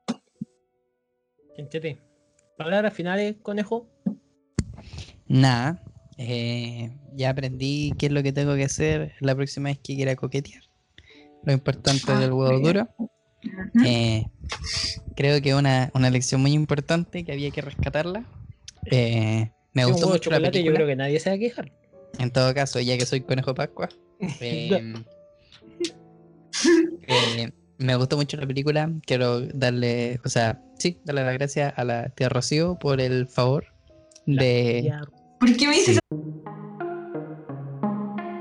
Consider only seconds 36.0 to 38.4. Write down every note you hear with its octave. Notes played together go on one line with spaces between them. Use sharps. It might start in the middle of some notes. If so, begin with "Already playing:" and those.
D#3
G#3
F4
D#3
C#3
G#3
F4